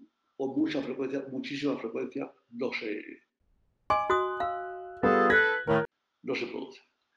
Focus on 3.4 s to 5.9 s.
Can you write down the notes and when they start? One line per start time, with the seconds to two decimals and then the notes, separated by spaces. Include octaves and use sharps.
3.90 D#5 G#5 C6 D6
4.10 F#4 D#6 F#6
4.40 F5 E6
5.03 G3 B3 F4 G#4 A4
5.30 A4 B4 F#6 G#6 A#6
5.67 A2 D#3 A3 A#4